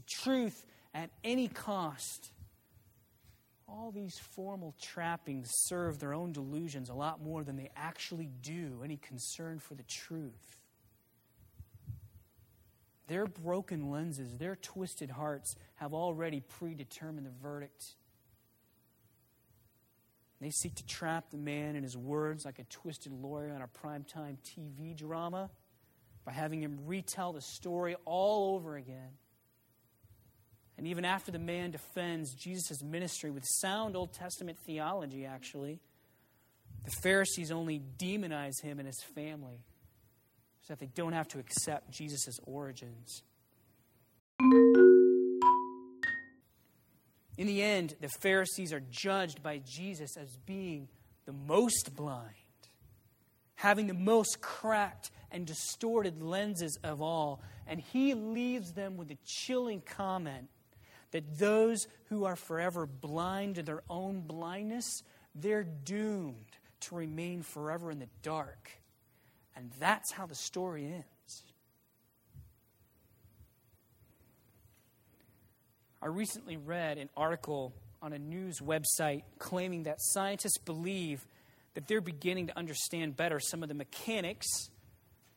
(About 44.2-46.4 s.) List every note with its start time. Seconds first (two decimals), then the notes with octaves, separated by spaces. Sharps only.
44.40 C4
44.51 A#4
44.75 F#4
45.42 B5
46.03 A#6